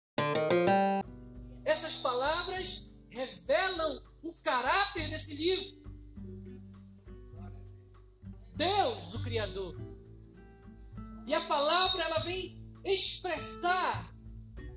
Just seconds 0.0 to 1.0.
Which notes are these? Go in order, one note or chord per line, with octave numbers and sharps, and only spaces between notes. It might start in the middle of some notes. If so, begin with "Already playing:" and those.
D3
D#3
F3
G3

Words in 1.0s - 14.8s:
Essas palavras revelam o caráter desse livro. Deus, o Criador. E a palavra ela vem expressar